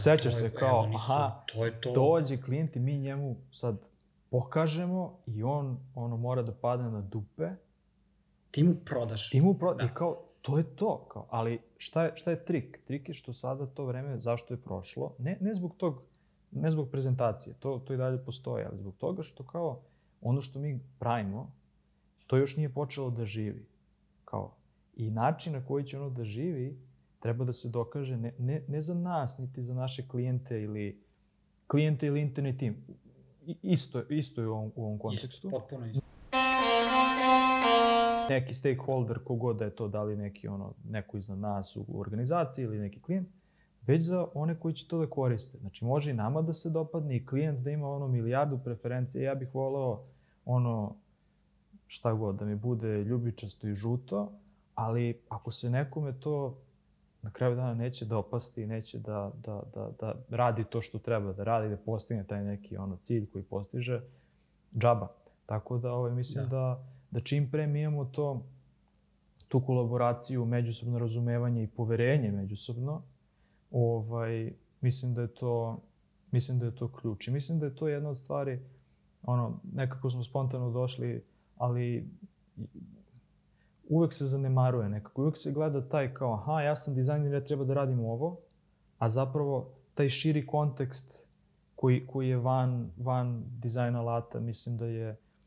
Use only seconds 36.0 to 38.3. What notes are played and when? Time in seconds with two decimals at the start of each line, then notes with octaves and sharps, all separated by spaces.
36.33 C4
36.62 A#3
36.90 C4
37.19 C4
37.62 A#3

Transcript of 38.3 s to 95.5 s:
neki stakeholder, kogod da je to, da li neki ono, neko iznad nas u, organizaciji ili neki klijent, već za one koji će to da koriste. Znači, može i nama da se dopadne i klijent da ima ono milijardu preferencije. Ja bih voleo ono, šta god, da mi bude ljubičasto i žuto, ali ako se nekome to na kraju dana neće dopasti i neće da, da, da, da radi to što treba da radi, da postigne taj neki ono cilj koji postiže, džaba. Tako da ovaj, mislim da. da, da čim pre mi imamo to, tu kolaboraciju, međusobno razumevanje i poverenje međusobno, ovaj, mislim da je to mislim da je to ključ. I mislim da je to jedna od stvari, ono, nekako smo spontano došli, ali uvek se zanemaruje nekako. Uvek se gleda taj kao, aha, ja sam dizajner, ja treba da radim ovo, a zapravo taj širi kontekst koji, koji je van, van dizajna alata, mislim da je,